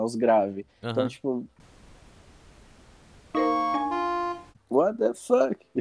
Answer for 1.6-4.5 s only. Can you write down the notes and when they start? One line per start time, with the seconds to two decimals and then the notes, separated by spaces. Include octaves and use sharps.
3.35 A#3 D#4 A#4 C5 C#6
3.74 D4 G#5
3.91 F4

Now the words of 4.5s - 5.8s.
what the fuck?